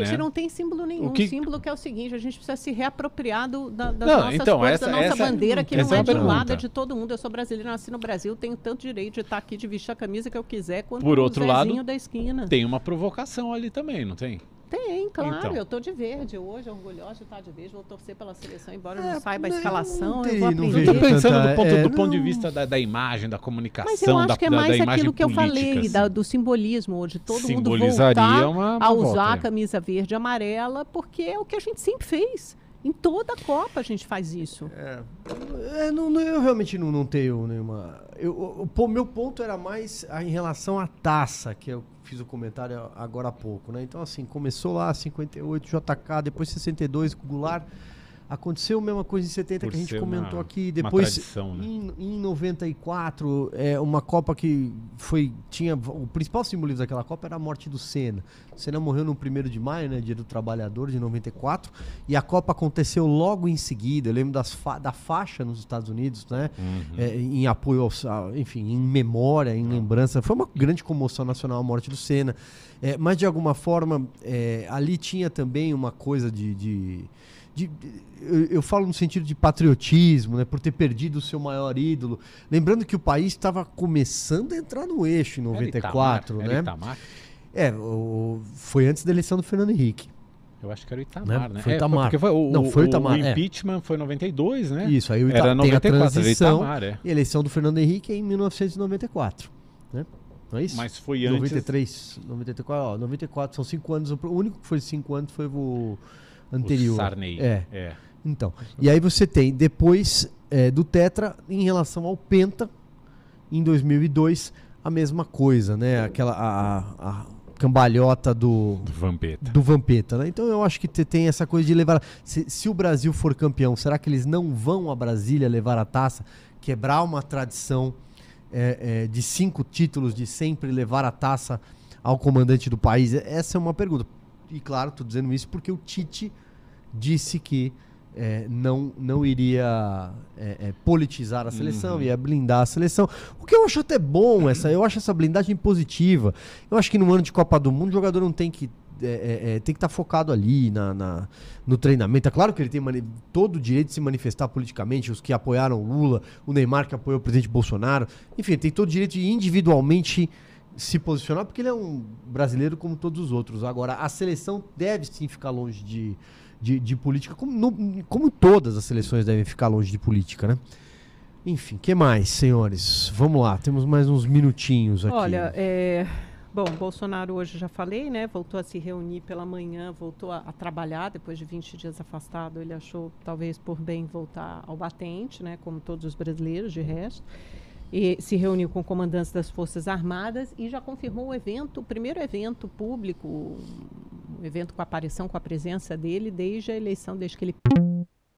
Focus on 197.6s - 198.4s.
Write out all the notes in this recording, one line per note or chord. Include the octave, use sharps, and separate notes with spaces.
B2
C#4
F3